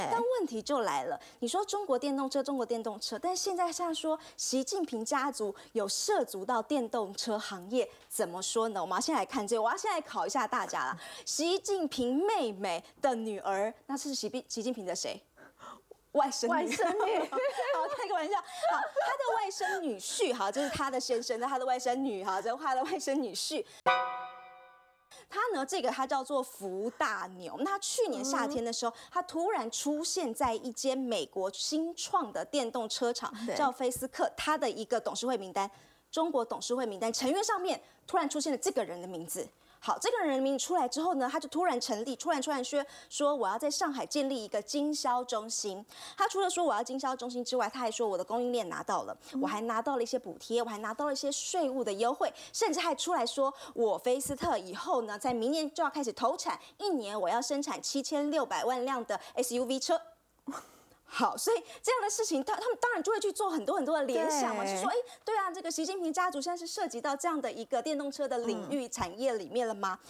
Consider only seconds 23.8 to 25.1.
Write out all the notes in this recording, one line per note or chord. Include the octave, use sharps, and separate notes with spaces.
C5 F#5 B5 D6 D#6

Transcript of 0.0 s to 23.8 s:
但问题就来了，你说中国电动车，中国电动车，但现在现在说习近平家族有涉足到电动车行业，怎么说呢？我们要先来看这个，我要先来考一下大家了。习近平妹妹的女儿，那是习习近平的谁？外甥女，外甥女，好开个玩笑。好，他的外甥女婿，哈，就是他的先生，他的外甥女，哈，这他的外甥女婿，